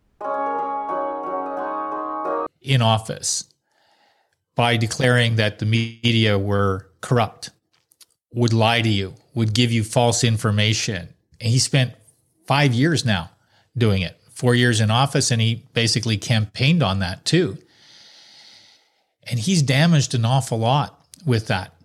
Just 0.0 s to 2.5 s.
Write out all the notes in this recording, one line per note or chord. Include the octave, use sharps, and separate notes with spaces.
G#3 C#4 D#5
C#5
A#4
G#3 C#4 G#4 C#5
F#3 D#4 C#5 F#5
F#3 C#4
D#5
G#3 D#4 C#5 F#5
G#3 D#4
F#3 A#3 D#4 A#4 D#5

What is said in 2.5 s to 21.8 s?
in office by declaring that the media were corrupt, would lie to you, would give you false information. And he spent five years now doing it, four years in office, and he basically campaigned on that too. And he's damaged an awful lot with that.